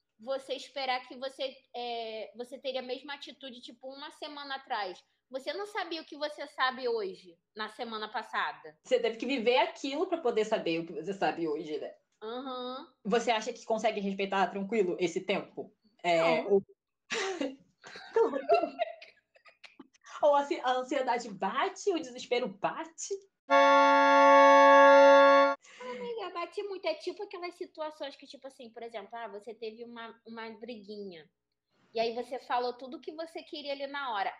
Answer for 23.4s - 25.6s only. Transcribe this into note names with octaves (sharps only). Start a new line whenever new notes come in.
C#4 C#5 F5 A5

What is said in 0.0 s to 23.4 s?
você esperar que você, é, você teria a mesma atitude, tipo, uma semana atrás. Você não sabia o que você sabe hoje, na semana passada. Você teve que viver aquilo para poder saber o que você sabe hoje, né? Uhum. Você acha que consegue respeitar tranquilo esse tempo? É, ou... ou a ansiedade bate, o desespero bate?